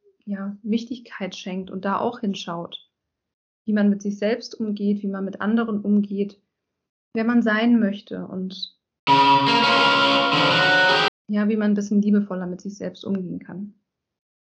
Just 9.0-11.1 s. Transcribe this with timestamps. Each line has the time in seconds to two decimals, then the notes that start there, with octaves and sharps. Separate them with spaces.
9.08 C#3
9.48 A#3
9.63 C#4 F4
10.33 D3 F3
10.51 F#3
10.89 G#4 G5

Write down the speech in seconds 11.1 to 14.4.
ja, wie man ein bisschen liebevoller mit sich selbst umgehen kann.